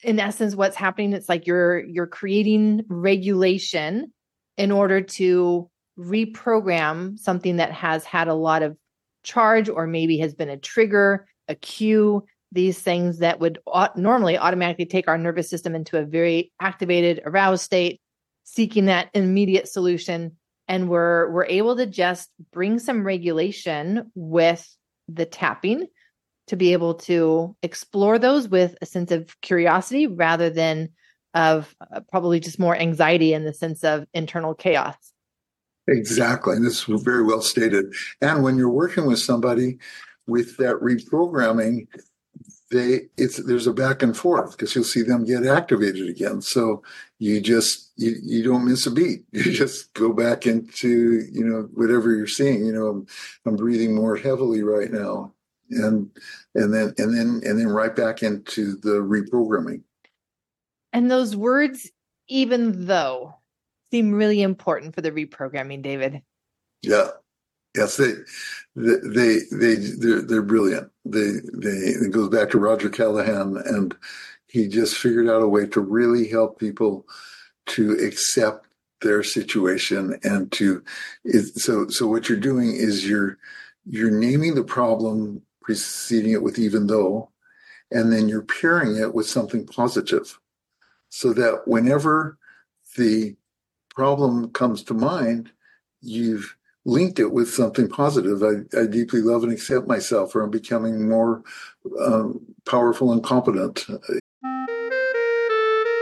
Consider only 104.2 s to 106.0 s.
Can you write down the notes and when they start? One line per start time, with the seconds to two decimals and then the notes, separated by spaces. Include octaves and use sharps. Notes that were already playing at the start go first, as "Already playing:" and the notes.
104.44 C4
104.68 A#4
104.91 C5
105.14 A#4
105.49 A4
105.85 A#4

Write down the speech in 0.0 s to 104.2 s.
in essence what's happening? It's like you're you're creating regulation in order to reprogram something that has had a lot of charge or maybe has been a trigger, a cue, these things that would normally automatically take our nervous system into a very activated, aroused state, seeking that immediate solution. And we're we're able to just bring some regulation with the tapping to be able to explore those with a sense of curiosity rather than of uh, probably just more anxiety in the sense of internal chaos. Exactly. And this is very well stated. And when you're working with somebody with that reprogramming, they it's there's a back and forth because you'll see them get activated again. So you just you, you don't miss a beat. You just go back into, you know, whatever you're seeing. You know, I'm, I'm breathing more heavily right now. And and then and then and then right back into the reprogramming. And those words, even though, seem really important for the reprogramming, David. Yeah. Yes, they, they, they, they're, they're brilliant. They, they, it goes back to Roger Callahan, and he just figured out a way to really help people to accept their situation and to, so, so what you're doing is you're, you're naming the problem, preceding it with even though, and then you're pairing it with something positive. So that whenever the problem comes to mind, you've linked it with something positive. I, I deeply love and accept myself, or I'm becoming more um, powerful and competent.